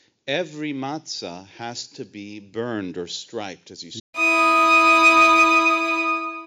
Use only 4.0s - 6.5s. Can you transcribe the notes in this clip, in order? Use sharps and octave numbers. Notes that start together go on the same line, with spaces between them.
E4 D#6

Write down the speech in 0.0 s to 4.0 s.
Every matzah has to be burned or striped, as you see.